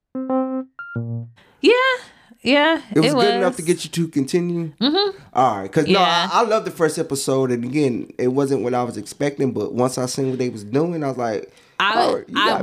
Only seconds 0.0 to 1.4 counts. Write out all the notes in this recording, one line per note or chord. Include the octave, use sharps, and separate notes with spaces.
C4
C4
F6
A#2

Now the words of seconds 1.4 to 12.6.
Yeah. Yeah. It was good enough to get you to continue. Mm-hmm. All right, because no, I, I love the first episode, and again, it wasn't what I was expecting. But once I seen what they was doing, I was like, I I me.